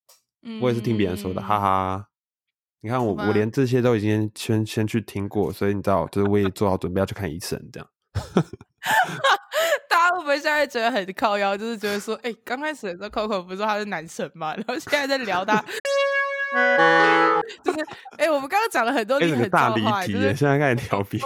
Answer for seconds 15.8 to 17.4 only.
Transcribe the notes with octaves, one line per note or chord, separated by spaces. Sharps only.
C#5
B3
E3
G#4 A4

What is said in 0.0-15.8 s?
我也是听别人说的，嗯、哈哈。你看我，我连这些都已经先先去听过，所以你知道，就是我也做好准备要去看医生，这样。大家会不会现在觉得很靠腰？就是觉得说，哎、欸，刚开始的时候，Coco 不是说他是男神嘛？然后现在在聊他，